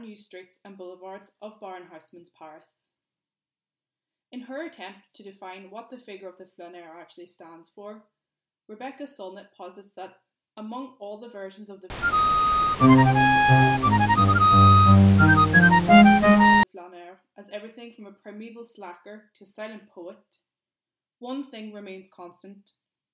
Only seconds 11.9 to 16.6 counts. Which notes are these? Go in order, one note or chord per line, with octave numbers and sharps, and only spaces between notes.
F6
D#6
C3 D6
C6
A#5
G5
G#5
C3
G#2 D6
A#5
G#5
A#5
G2 D#6
D#6
F6
D#6
G2
G2
D#3 F6
G6
D#6
F3 G#6
G6
A#5
G#3 F5
G5
G#3 D#5
A#5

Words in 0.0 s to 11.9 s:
new streets and boulevards of Baron Paris. In her attempt to define what the figure of the flaneur actually stands for, Rebecca Solnit posits that among all the versions of the